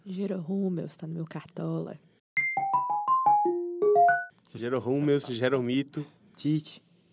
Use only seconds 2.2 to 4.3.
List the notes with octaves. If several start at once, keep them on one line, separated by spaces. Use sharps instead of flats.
C7
G5
B5
G#5
C6
G#5
F4
G#4
F5
F#6